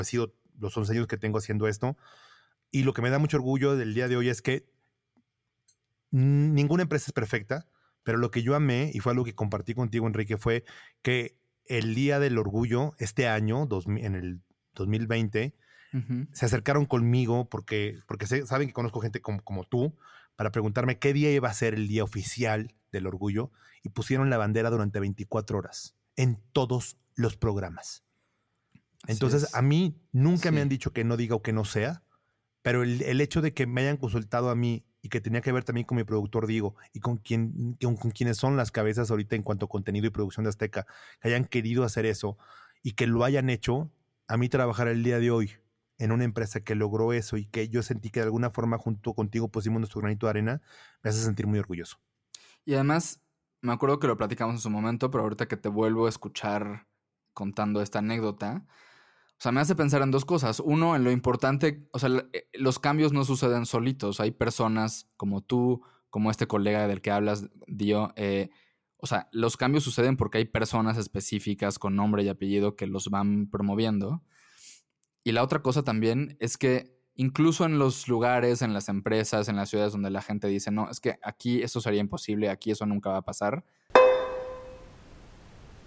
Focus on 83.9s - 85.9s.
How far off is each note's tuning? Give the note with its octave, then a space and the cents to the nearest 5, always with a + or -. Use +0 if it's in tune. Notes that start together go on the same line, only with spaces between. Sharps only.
C5 -35